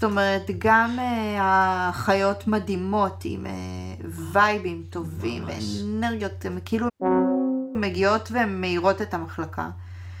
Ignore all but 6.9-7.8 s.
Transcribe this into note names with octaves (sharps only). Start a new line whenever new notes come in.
F#3 C4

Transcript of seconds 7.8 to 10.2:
מגיעות והן מאירות את המחלקה.